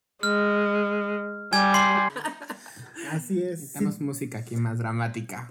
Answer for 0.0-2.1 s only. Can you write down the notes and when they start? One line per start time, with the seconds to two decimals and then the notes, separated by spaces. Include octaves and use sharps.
0.23 G#3 F6
1.52 G3 G#5 G#6
1.74 C6 C7